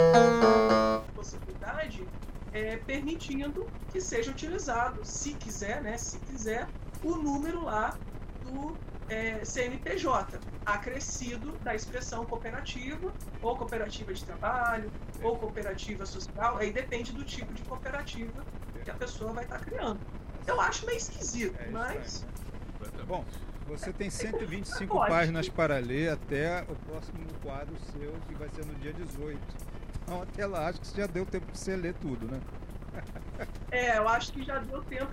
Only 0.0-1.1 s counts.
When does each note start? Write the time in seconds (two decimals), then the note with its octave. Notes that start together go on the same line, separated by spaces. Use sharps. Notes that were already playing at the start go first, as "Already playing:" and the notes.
Already playing: E3
0.14 A#3
0.42 A2
0.69 A2